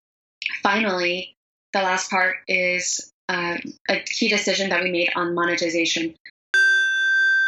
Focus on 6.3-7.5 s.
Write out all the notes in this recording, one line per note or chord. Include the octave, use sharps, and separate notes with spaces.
G6